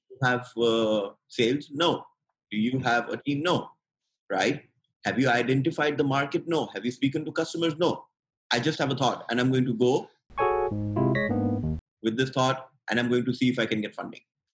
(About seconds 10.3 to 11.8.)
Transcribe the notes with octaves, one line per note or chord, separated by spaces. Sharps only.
F#4 G#4 A4 C#5 G#5 C#6
G#2
C3 G#3 E4 F4
G#3 C#5 A#6 B6
G#2 A#3 B3 D4
D#2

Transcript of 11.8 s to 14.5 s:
with this thought and I'm going to see if I can get funding.